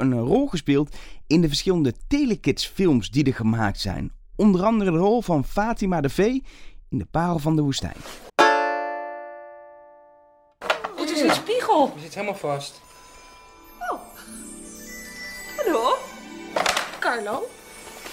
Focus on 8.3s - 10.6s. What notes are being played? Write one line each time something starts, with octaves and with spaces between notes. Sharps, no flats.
D4 F4 A4 C#5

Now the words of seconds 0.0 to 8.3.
een rol gespeeld in de verschillende Telekids films die er gemaakt zijn. Onder andere de rol van Fatima de Vee in De Parel van de Woestijn.